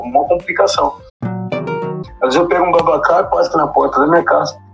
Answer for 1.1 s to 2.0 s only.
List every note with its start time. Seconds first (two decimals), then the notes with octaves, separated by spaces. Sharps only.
1.22 A#2 F#3
1.52 E2 C3 D#3 F#3 D5
1.67 A#4
1.82 C3 D#3 F#3